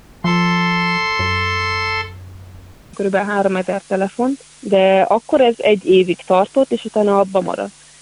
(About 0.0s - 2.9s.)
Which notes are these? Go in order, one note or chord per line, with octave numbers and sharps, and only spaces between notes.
F3 A4 C6
F#2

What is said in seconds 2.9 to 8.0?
kb. 3000 telefont, de akkor ez egy évig tartott, és utána abba maradt.